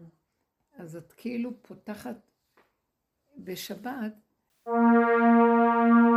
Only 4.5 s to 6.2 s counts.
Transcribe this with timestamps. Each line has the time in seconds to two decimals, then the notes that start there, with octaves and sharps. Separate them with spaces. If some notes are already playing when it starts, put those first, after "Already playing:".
4.66 A#3
5.32 A#3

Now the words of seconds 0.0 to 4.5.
אז את כאילו פותחת, בשבת,